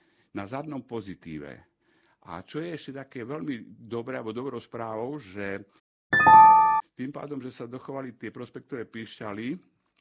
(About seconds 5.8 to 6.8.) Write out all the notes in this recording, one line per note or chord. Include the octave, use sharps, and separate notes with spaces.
A6
D#6
A5
D6